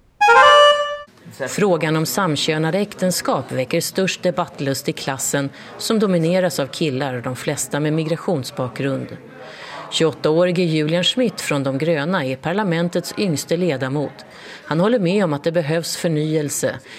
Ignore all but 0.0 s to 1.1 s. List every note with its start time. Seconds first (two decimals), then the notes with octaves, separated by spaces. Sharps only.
0.21 G#5
0.28 A#4
0.35 C5
0.42 D5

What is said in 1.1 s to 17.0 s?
Frågan om samkönade äktenskap väcker störst debattlust i klassen som domineras av killar, de flesta med migrationsbakgrund. 28-årige Julian Schmidt från De gröna är parlamentets yngste ledamot. Han håller med om att det behövs förnyelse,